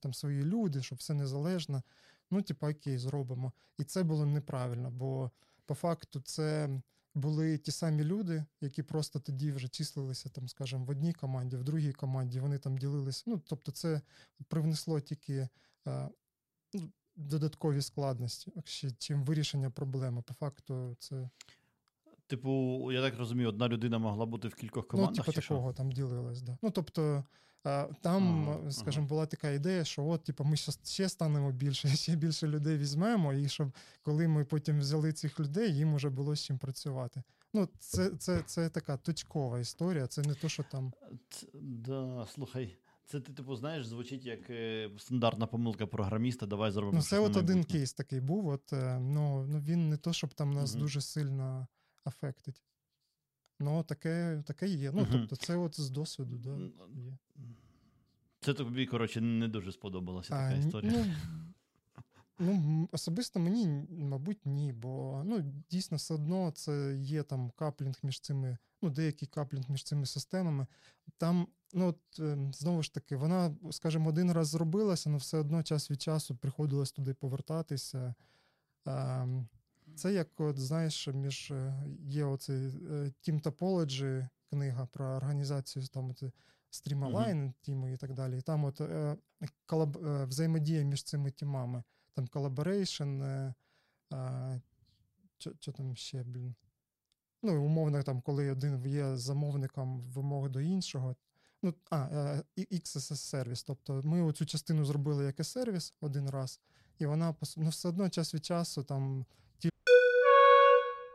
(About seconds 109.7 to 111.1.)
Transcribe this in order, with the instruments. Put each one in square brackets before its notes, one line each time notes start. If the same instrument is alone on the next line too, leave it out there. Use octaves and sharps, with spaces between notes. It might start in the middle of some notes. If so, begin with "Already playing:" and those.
[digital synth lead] B4
[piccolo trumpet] C#5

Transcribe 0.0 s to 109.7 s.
там свої люди, щоб все незалежно. Ну, типу, окей, зробимо. І це було неправильно, бо по факту це були ті самі люди, які просто тоді вже числилися, там, скажімо, в одній команді, в другій команді, вони там ділилися. Ну, тобто, це привнесло тільки е, ну, додаткові складності, чим вирішення проблеми. По факту, це. Типу, я так розумію, одна людина могла бути в кількох командах. Ну, типу, такого що? там ділилось, да. Ну, тобто, там, ага, скажімо, ага. була така ідея, що от, типу, ми ще станемо більше, ще більше людей візьмемо, і щоб коли ми потім взяли цих людей, їм вже було з чим працювати. Ну, це це, це така точкова історія, це не то, що там. Да, Слухай, це ти, типу, знаєш, звучить як е, стандартна помилка програміста. Давай зробимо. Ну, це от один кейс такий був. От, е, ну, ну він не то, щоб там нас угу. дуже сильно афектить. Ну, таке таке є. Ну, тобто, це от з досвіду, да, є. Це тобі, коротше, не дуже сподобалася така історія. Ну, Ну, особисто мені, мабуть, ні, бо ну, дійсно все одно це є там каплінг між цими, ну, деякий каплінг між цими системами. Там, ну, от, ем, знову ж таки, вона, скажімо, один раз зробилася, але все одно час від часу приходилось туди повертатися. Ем, це як, от, знаєш, між е, є оцей е, Team Topology, книга про організацію там, стрімалайн, mm-hmm. і так далі. І там от е, колаб, взаємодія між цими тімами там collaboration, що там ще, блін. Ну, умовно, там, коли один є замовником вимоги до іншого. Ну, а, XSS сервіс. Тобто ми оцю частину зробили як і сервіс один раз, і вона ну, все одно час від часу там ті